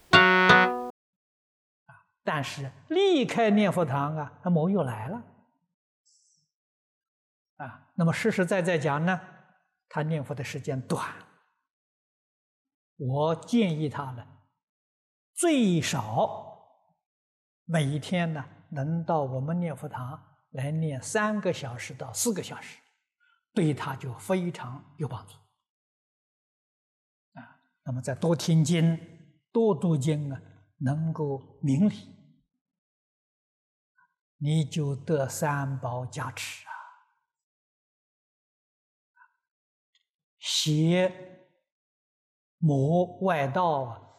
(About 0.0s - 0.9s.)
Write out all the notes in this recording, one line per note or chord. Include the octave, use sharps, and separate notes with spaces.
F#3 F#4 F5
B3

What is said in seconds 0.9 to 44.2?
啊。但是离开念佛堂啊，那魔又来了啊。那么实实在在讲呢，他念佛的时间短，我建议他呢。最少每一天呢，能到我们念佛堂来念三个小时到四个小时，对他就非常有帮助啊。那么再多听经、多读经啊，能够明理，你就得三宝加持啊，邪魔外道啊。